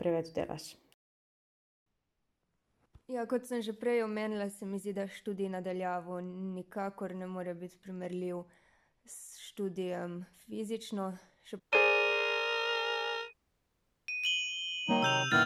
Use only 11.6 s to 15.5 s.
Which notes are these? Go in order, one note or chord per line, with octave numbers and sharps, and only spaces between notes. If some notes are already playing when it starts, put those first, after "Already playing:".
G#4 A#4 C5 D5 D#7
D#7
D#7 F#7 G7
D#3 F#3 G3 A#3 D#4
C3 E6 G6 F7
F#1 A#2 D3 D#3 B3 E4 F6 A6